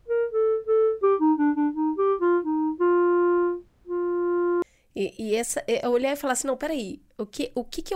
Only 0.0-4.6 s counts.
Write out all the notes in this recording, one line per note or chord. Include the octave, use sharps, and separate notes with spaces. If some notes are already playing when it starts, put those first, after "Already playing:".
A#4
A4
A4
G4
D#4
D4
D4
D#4
G4
F4
D#4
F4
F4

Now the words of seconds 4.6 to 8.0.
E, e essa, é, olhar e falar assim: não, peraí, o que, o que, que